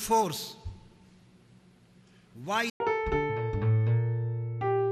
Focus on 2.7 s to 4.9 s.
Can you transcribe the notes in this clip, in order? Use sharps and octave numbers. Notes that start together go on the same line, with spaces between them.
A#4
A4
E3
D3 A4
A2
A#2
G2
A2
A#2
G4